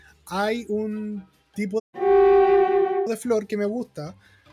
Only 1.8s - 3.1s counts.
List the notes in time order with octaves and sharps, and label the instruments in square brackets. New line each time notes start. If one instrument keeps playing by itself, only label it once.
[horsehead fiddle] F#4 G4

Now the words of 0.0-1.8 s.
hay un tipo